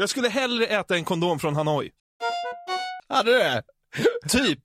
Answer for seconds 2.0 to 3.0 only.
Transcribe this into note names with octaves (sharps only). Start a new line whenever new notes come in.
A#4 F5
B4
F#4 F#5